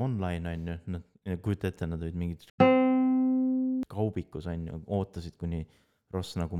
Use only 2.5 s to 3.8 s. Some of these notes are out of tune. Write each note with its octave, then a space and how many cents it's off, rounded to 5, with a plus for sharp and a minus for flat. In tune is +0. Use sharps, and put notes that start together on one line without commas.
C4 -20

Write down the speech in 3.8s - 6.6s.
kaubikus on ju, ootasid, kuni Ross nagu